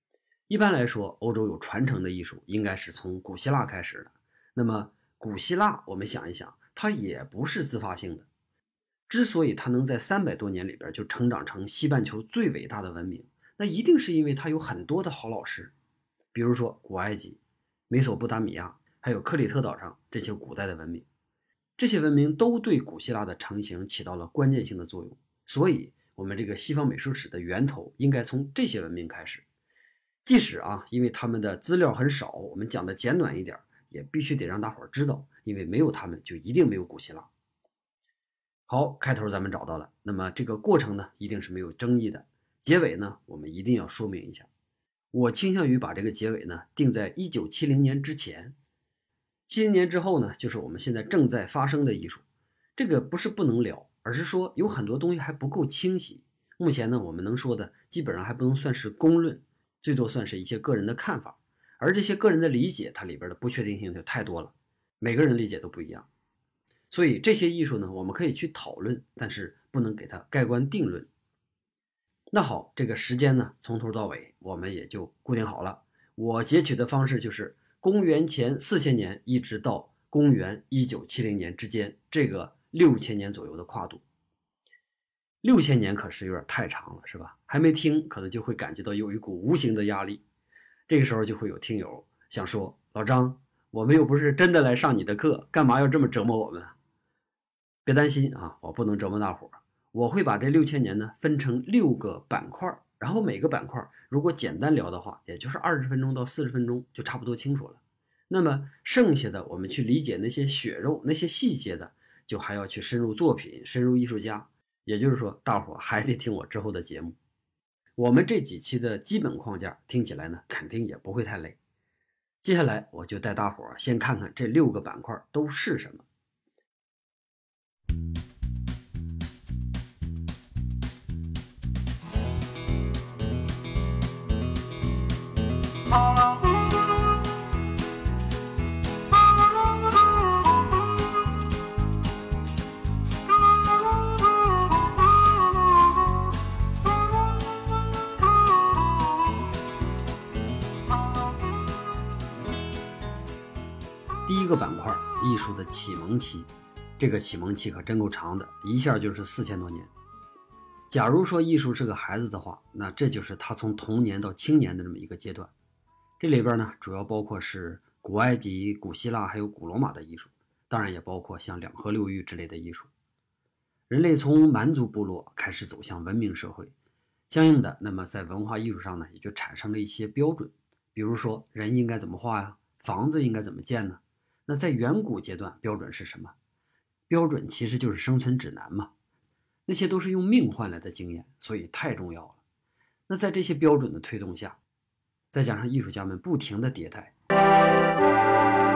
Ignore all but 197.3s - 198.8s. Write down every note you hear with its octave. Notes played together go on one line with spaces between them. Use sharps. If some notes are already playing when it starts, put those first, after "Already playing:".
Already playing: E3 G3 C4 G4 D5
A2 G3 D4 G4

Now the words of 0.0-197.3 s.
一般来说，欧洲有传承的艺术，应该是从古希腊开始的。那么古希腊，我们想一想，它也不是自发性的。之所以它能在三百多年里边就成长成西半球最伟大的文明，那一定是因为它有很多的好老师。比如说古埃及、美索不达米亚，还有克里特岛上这些古代的文明，这些文明都对古希腊的成型起到了关键性的作用。所以，我们这个西方美术史的源头应该从这些文明开始。即使啊，因为他们的资料很少，我们讲的简短一点。也必须得让大伙儿知道，因为没有他们，就一定没有古希腊。好，开头咱们找到了，那么这个过程呢，一定是没有争议的。结尾呢，我们一定要说明一下。我倾向于把这个结尾呢定在一九七零年之前，七零年之后呢，就是我们现在正在发生的艺术。这个不是不能聊，而是说有很多东西还不够清晰。目前呢，我们能说的基本上还不能算是公论，最多算是一些个人的看法。而这些个人的理解，它里边的不确定性就太多了，每个人理解都不一样，所以这些艺术呢，我们可以去讨论，但是不能给它盖棺定论。那好，这个时间呢，从头到尾我们也就固定好了。我截取的方式就是公元前四千年一直到公元一九七零年之间这个六千年左右的跨度。六千年可是有点太长了，是吧？还没听，可能就会感觉到有一股无形的压力。这个时候就会有听友想说：“老张，我们又不是真的来上你的课，干嘛要这么折磨我们？”别担心啊，我不能折磨大伙儿。我会把这六千年呢分成六个板块，然后每个板块如果简单聊的话，也就是二十分钟到四十分钟就差不多清楚了。那么剩下的我们去理解那些血肉、那些细节的，就还要去深入作品、深入艺术家。也就是说，大伙还得听我之后的节目。我们这几期的基本框架听起来呢，肯定也不会太累。接下来我就带大伙儿先看看这六个板块都是什么。第一个板块，艺术的启蒙期，这个启蒙期可真够长的，一下就是四千多年。假如说艺术是个孩子的话，那这就是他从童年到青年的这么一个阶段。这里边呢，主要包括是古埃及、古希腊还有古罗马的艺术，当然也包括像两河流域之类的艺术。人类从蛮族部落开始走向文明社会，相应的，那么在文化艺术上呢，也就产生了一些标准，比如说人应该怎么画呀，房子应该怎么建呢？那在远古阶段，标准是什么？标准其实就是生存指南嘛。那些都是用命换来的经验，所以太重要了。那在这些标准的推动下，再加上艺术家们不停的迭代，